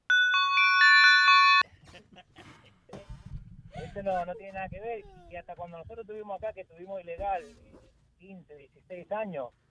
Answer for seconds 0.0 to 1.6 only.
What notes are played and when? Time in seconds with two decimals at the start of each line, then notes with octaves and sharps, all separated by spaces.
0.10 F#6
0.34 C#6
0.57 D7
0.81 A6
1.04 F#6
1.28 C#6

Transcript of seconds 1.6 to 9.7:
Eso no, no tiene nada que ver. Y hasta cuando nosotros estuvimos acá, que estuvimos ilegal, eh, 15, 16 años,